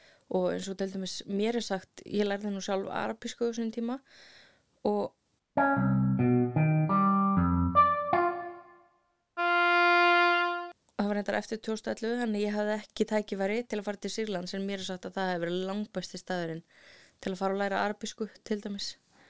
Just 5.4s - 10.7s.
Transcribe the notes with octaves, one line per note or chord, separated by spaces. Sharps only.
C#4
C2
B2
D#3
G3
F2
D5
F4
F4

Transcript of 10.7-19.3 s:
það var reyndar eftir 2011 þannig ég hafði ekki tækifæri til að fara til Sýrland sem mér er sagt að það hefur verið langbæsti staðurinn til að fara að læra arabísku til dæmis.